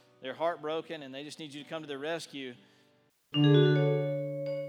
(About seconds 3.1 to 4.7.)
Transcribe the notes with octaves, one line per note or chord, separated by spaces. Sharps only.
D3 D4
G#4
F#4
A4
C#5
C#5